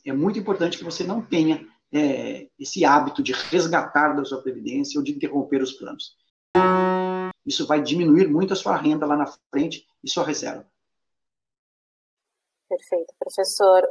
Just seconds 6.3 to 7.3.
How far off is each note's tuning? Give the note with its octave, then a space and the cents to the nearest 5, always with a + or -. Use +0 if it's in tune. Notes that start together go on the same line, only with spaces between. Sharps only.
F#3 +0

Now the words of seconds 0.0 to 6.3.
É muito importante que você não tenha é, esse hábito de resgatar da sua previdência ou de interromper os planos.